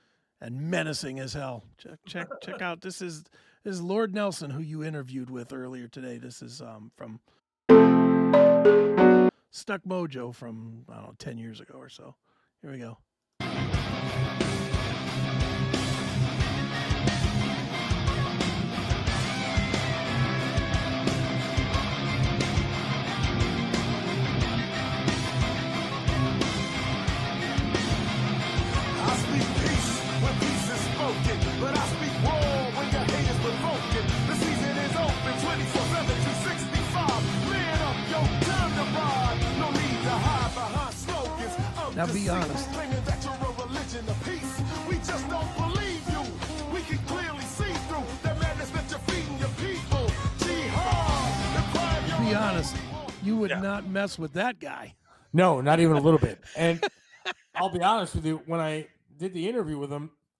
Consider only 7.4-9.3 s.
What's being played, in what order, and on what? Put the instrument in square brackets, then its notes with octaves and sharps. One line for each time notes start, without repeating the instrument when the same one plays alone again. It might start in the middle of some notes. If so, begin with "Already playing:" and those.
[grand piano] C3 F3 A3 C4 [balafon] A4
[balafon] D5
G#4
[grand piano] F#3 B3 D4 F#4